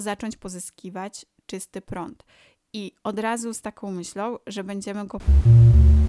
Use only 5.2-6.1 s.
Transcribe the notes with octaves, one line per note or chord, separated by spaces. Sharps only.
C#2
A#2
D2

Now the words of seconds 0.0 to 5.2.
zacząć pozyskiwać czysty prąd. I od razu z taką myślą, że będziemy go